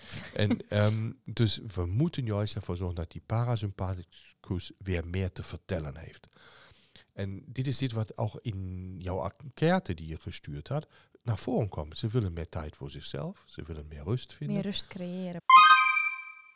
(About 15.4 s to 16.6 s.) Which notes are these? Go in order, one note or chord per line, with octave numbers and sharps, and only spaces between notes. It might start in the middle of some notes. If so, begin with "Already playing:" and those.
C6
D#6
G6
D#6
D7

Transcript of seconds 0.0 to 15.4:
en um, dus we moeten juist ervoor zorgen dat die parasympathicus weer meer te vertellen heeft. En dit is dit wat ook in jouw enquête die je gestuurd had naar voren komt. Ze willen meer tijd voor zichzelf, ze willen meer rust vinden. Meer rust creëren.